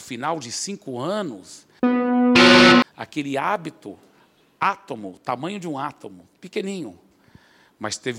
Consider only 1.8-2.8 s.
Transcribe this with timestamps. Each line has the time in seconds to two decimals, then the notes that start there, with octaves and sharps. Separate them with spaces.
1.83 B3
2.36 F3 F#3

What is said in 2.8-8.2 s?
aquele hábito, átomo, tamanho de um átomo, pequenininho, mas teve